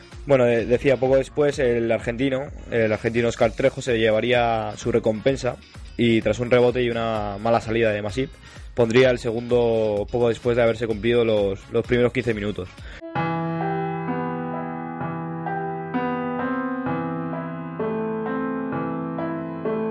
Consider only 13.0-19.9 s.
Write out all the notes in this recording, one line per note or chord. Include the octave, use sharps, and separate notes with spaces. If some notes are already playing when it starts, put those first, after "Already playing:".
Already playing: E4
E3
G4
B3
E4
E3
G4
B3
C4
E3
E4
A3
C4
E3
E4
A3